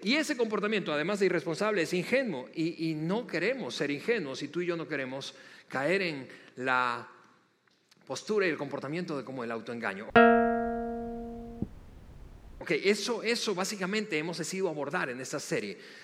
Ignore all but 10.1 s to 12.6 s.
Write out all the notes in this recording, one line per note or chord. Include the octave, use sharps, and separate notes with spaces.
A#3 E5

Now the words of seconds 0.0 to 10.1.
Y ese comportamiento, además de irresponsable, es ingenuo. Y, y no queremos ser ingenuos y tú y yo no queremos caer en la postura y el comportamiento de como el autoengaño.